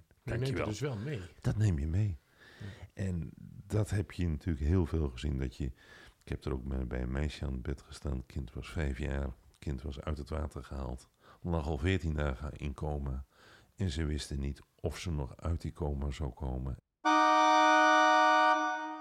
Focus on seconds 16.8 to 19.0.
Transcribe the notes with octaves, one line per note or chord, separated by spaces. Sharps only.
D#4 F#5 D6